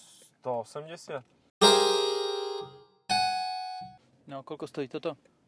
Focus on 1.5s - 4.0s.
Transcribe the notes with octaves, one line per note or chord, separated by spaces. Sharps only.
G4 G#4 A#4 C5 E5 G5
F#5 G#5